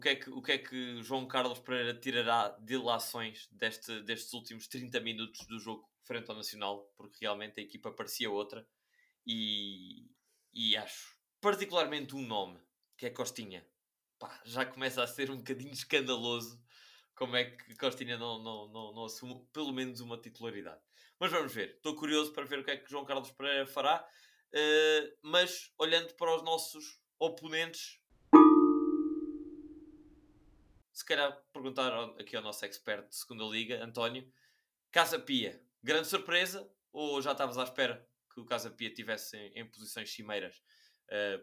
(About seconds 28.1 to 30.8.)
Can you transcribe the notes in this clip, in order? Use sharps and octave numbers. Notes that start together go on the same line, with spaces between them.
D4 D#4 F4 A4 D6 D#6